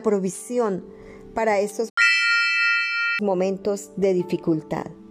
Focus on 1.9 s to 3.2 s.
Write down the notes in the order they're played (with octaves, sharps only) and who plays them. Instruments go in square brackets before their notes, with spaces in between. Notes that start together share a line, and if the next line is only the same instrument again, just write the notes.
[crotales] F6 A#6 B6 D7 E7